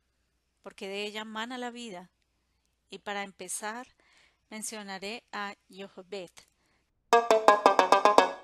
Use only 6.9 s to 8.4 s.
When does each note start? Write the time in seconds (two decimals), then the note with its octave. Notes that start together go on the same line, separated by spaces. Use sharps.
7.13 A#3
7.31 A3
7.48 G#3
7.66 G3
7.79 F#3
7.92 G3
8.05 G#3
8.18 F#3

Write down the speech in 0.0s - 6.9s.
porque de ella mana la vida. Y para empezar, mencionaré a Yochebet.